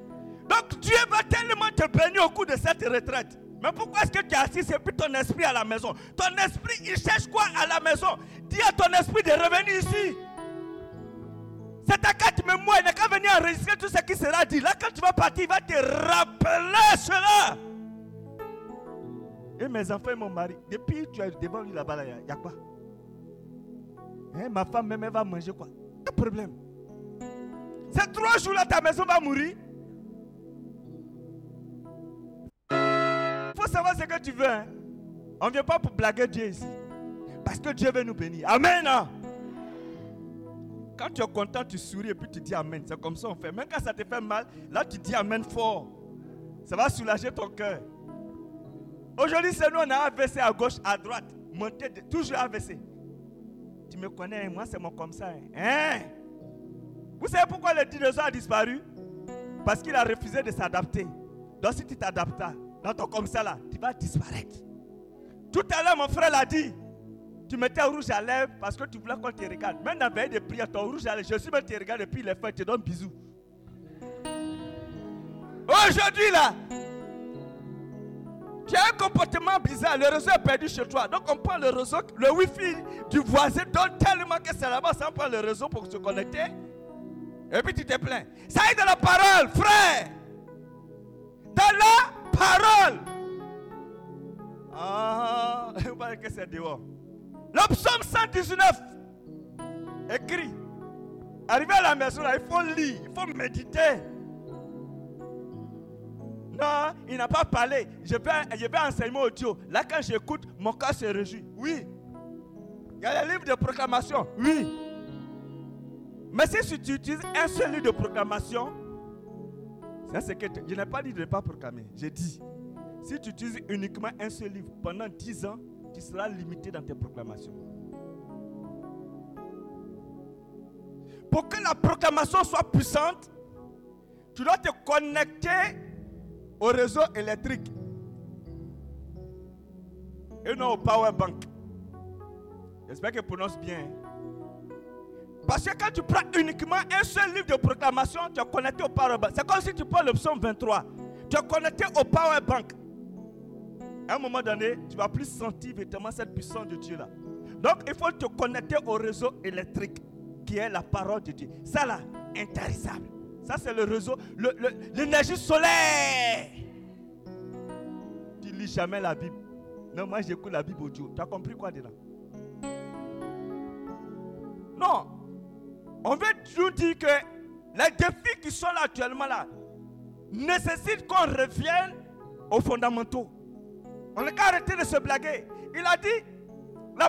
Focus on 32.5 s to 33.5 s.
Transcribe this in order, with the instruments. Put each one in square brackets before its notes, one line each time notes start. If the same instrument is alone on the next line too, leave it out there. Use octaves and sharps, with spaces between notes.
[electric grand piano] C#3 F4 [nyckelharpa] E5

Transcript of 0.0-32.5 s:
Donc Dieu va tellement te bénir au cours de cette retraite. Mais pourquoi est-ce que tu es assis C'est plus ton esprit à la maison? Ton esprit, il cherche quoi à la maison? Dis à ton esprit de revenir ici. C'est ta carte mémoire, il n'a qu'à venir enregistrer tout ce qui sera dit. Là, quand tu vas partir, il va te rappeler cela. Et mes enfants et mon mari, depuis que tu es devant lui là-bas, il y, a quoi? Hein, Ma femme même, elle va manger quoi? Pas de problème. Ces trois jours-là, ta maison va mourir. Il